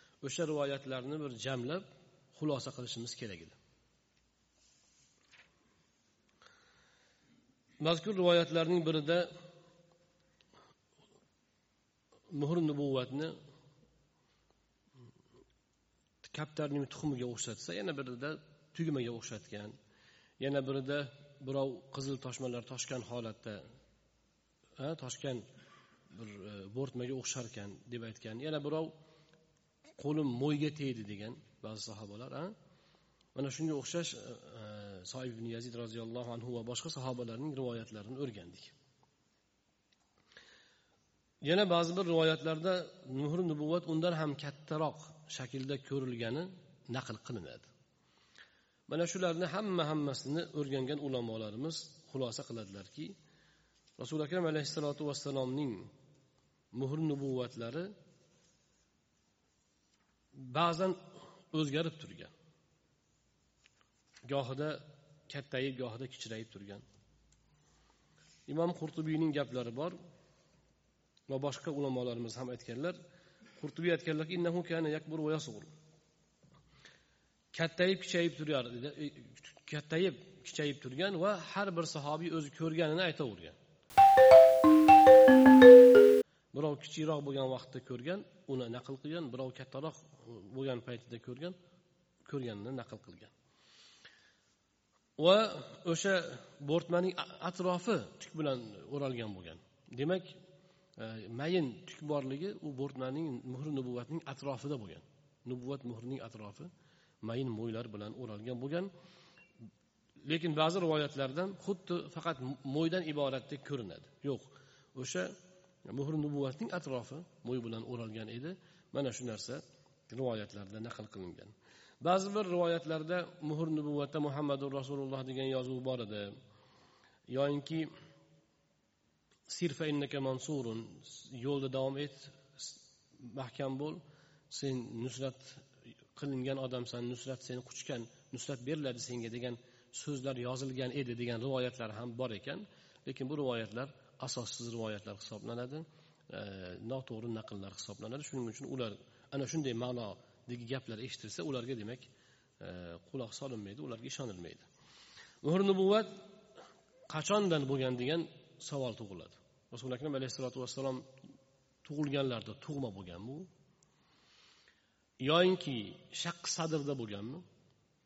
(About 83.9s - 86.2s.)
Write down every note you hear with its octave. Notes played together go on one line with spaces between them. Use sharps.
G5
C5
E5
D#4
G5
C5
C4
C4
B4
G#4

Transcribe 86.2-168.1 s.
Birov kichikroq bo'lgan vaqtda ko'rgan uni naql qilgan birov kattaroq bo'lgan paytida ko'rgan ko'rganini naql qilgan. Va o'sha bo'rtmaning atrofi tuk bilan o'ralgan bo'lgan. Demak Э, mayin tuk borligi u bo'rtmaning muhri nubuvatning atrofida bo'lgan. Nubuvat muhrining atrofi mayin mo'ylar bilan o'ralgan bo'lgan. Lekin ba'zi rivoyatlardan xuddi faqat mo'ydan iboratdek ko'rinadi. Yo'q o'sha muhri nubuvatning atrofi mo'y bilan o'ralgan edi. Mana shu narsa rivoyatlarda naql qilingan. Ba'zi bir rivoyatlarda muhr nubuvatda muhammadu rasululloh degan yozuv bor edi. Yoyinki sirfa innaka mansurun. Yo'lda davom et. Mahkam bo'l. Sen nusrat qilingan odamsan. Nusrat seni quchgan nusrat beriladi senga degan so'zlar yozilgan edi degan rivoyatlar ham bor ekan. Lekin bu rivoyatlar asossiz rivoyatlar hisoblanadi. Noto'g'ri naqllar hisoblanadi. Shuning uchun ular ana shunday ma'nodagi gaplar eshitilsa ularga demak quloq solinmaydi ularga ishonilmaydi. Muhr nubuvat qachondan bo'lgan degan savol tug'iladi. Rasuli akram alayhissalotu vassalom tug'ilganlarida tug'ma bo'lganmi u? Yoyinki shaqqi sadrda bo'lganmi?